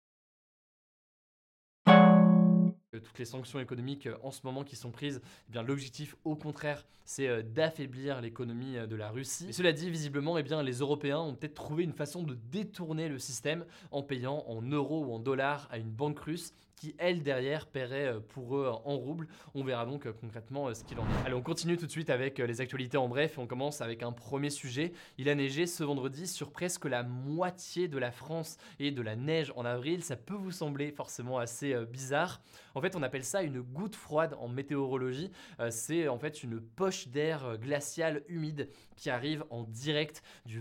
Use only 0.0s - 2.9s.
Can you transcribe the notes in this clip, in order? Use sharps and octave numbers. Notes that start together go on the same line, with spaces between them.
F3 G#3 C#5 D5 F#5